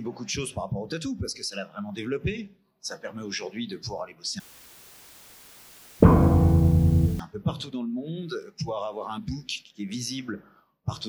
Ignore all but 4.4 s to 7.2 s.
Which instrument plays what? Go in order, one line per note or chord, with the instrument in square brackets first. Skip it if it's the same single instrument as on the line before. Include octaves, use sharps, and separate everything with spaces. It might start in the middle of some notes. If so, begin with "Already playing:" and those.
[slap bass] F#1 E2 E3 A3